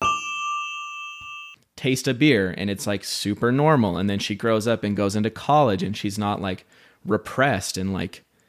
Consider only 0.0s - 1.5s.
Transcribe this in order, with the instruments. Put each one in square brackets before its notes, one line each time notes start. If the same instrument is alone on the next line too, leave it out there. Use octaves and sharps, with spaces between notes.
[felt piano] D6 [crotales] E7 F7 G7